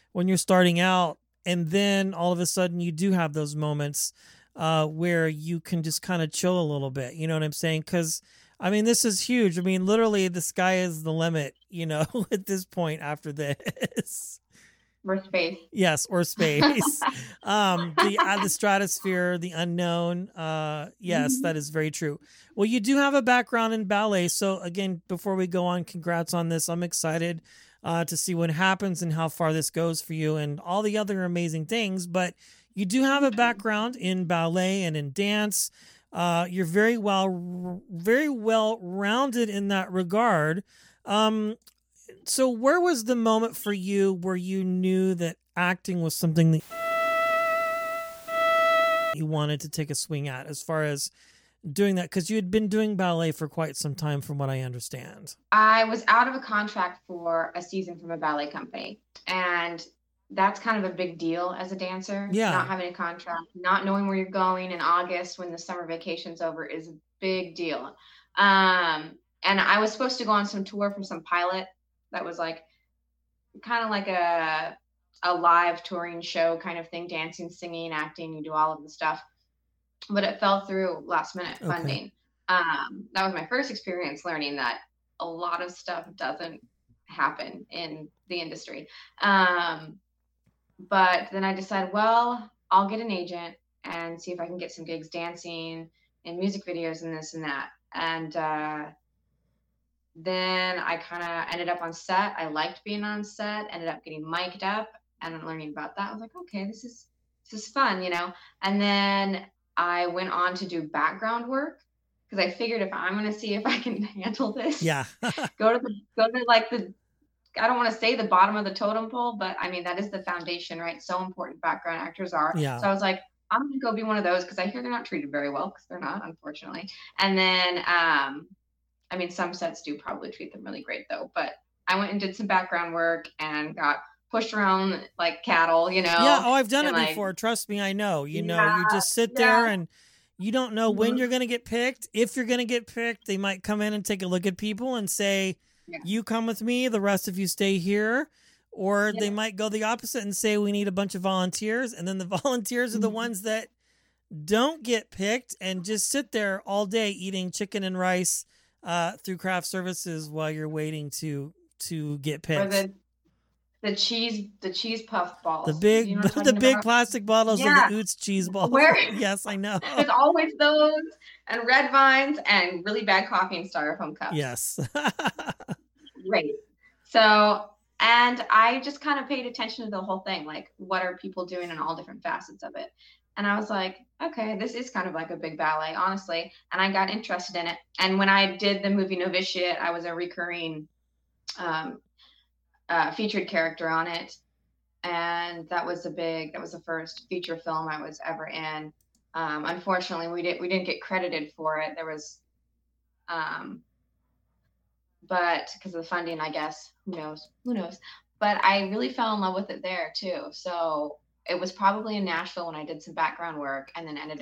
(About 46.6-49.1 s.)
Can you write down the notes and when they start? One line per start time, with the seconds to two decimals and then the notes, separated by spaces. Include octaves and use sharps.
46.77 E5
48.31 E5